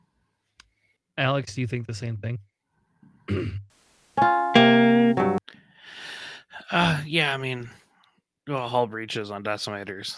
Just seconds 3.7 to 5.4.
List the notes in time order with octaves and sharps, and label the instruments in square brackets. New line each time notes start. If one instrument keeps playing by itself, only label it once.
[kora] C#4 F4
[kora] C3 [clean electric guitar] A#3
[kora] G2 F#3